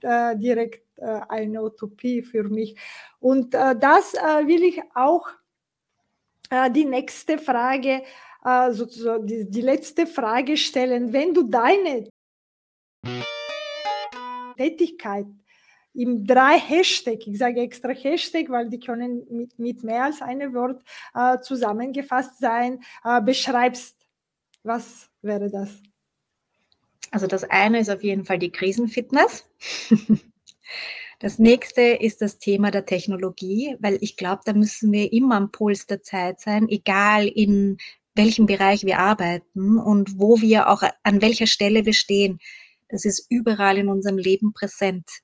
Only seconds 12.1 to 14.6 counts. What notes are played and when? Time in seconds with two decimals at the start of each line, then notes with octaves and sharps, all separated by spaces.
13.04 B2 F#4
13.21 A#4 D5
13.49 D#4
13.85 G#4 A#4
14.12 B3 B4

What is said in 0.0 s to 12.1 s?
äh, direkt äh, eine Utopie für mich. Und äh, das äh, will ich auch äh, die nächste Frage, äh, sozusagen die, die letzte Frage stellen. Wenn du deine